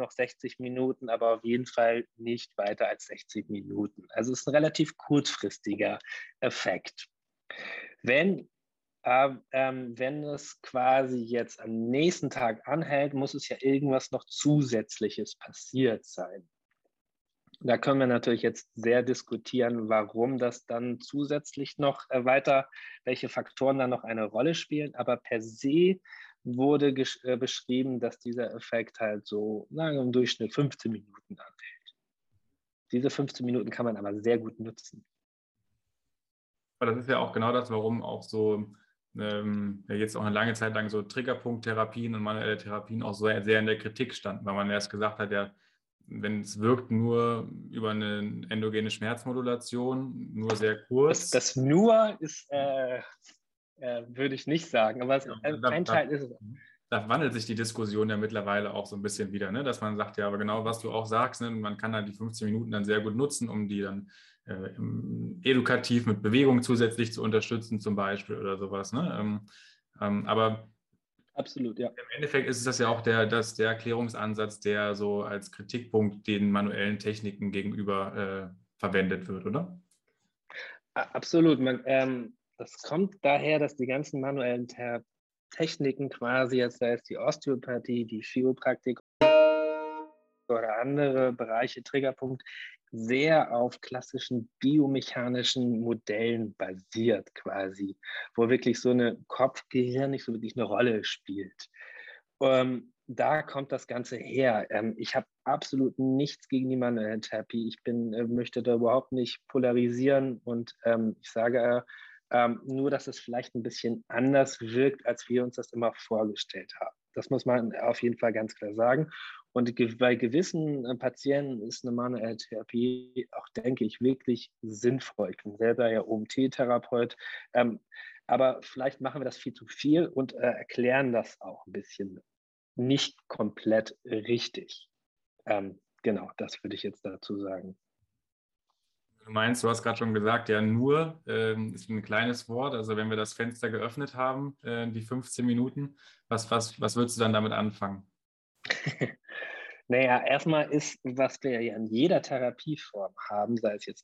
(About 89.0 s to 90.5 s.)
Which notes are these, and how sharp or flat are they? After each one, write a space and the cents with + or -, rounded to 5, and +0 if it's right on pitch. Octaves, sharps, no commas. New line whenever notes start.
D#4 +0 A#4 +0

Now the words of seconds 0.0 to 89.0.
noch 60 Minuten, aber auf jeden Fall nicht weiter als 60 Minuten. Also es ist ein relativ kurzfristiger Effekt. Wenn, äh, ähm, wenn es quasi jetzt am nächsten Tag anhält, muss es ja irgendwas noch Zusätzliches passiert sein. Da können wir natürlich jetzt sehr diskutieren, warum das dann zusätzlich noch äh, weiter, welche Faktoren da noch eine Rolle spielen. Aber per se wurde äh, beschrieben, dass dieser Effekt halt so na, im Durchschnitt 15 Minuten anhält. Diese 15 Minuten kann man aber sehr gut nutzen. Aber das ist ja auch genau das, warum auch so ähm, jetzt auch eine lange Zeit lang so Triggerpunkttherapien und manuelle Therapien auch sehr, sehr in der Kritik standen, weil man erst gesagt hat, ja, wenn es wirkt nur über eine endogene Schmerzmodulation, nur sehr kurz. Das, das nur ist, äh, äh, würde ich nicht sagen, aber es, ja, äh, ein da, Teil ist es. Da wandelt sich die Diskussion ja mittlerweile auch so ein bisschen wieder, ne? dass man sagt, ja, aber genau was du auch sagst, ne? man kann da die 15 Minuten dann sehr gut nutzen, um die dann äh, edukativ mit Bewegung zusätzlich zu unterstützen, zum Beispiel oder sowas. Ne? Ähm, ähm, aber Absolut, ja. Im Endeffekt ist es das ja auch der, das, der Erklärungsansatz, der so als Kritikpunkt den manuellen Techniken gegenüber äh, verwendet wird, oder? Absolut. Man, ähm, das kommt daher, dass die ganzen manuellen Techniken quasi, jetzt sei es die Osteopathie, die Chiropraktik